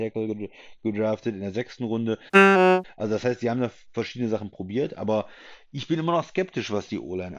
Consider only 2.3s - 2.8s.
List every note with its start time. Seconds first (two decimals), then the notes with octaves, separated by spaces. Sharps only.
2.34 G3
2.56 F#3